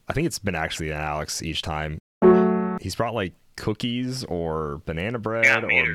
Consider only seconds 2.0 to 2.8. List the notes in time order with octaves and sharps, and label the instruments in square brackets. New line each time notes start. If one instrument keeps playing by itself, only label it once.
[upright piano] F#3 A3 [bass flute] F#4